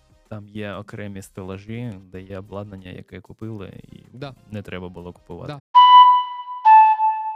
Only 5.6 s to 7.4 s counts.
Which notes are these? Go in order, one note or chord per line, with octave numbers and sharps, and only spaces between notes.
B5
A5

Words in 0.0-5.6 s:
Там є окремі стелажі, де є обладнання, яке купили, і Да. не треба було купувати.